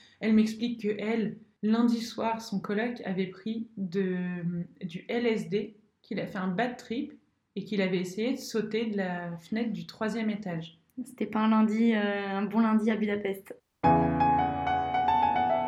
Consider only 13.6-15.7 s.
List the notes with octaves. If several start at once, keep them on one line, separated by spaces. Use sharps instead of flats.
E2 C#3 E3 G#5
G#5
G#5
F#5
F#5
F#5
A5
G#5
F#5
E5